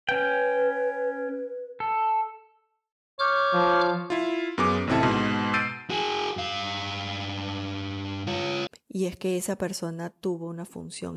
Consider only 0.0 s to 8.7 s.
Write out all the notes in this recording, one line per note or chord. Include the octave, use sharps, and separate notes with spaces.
C#4 B4 G5
A4
C#5 D6 F6 G6
F3
E4 F4
F#2 B3 G#4 D6
A1 C3 C4 E4 A4
G#2 B2
E6 G6 A6 C7 D7 D#7
F#4 G#4
G2 F5
F4 C#5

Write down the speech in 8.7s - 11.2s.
Y es que esa persona tuvo una función.